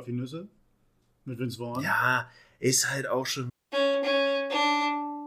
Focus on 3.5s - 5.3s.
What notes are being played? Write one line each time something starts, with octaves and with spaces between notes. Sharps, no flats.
C#4
C#4
D4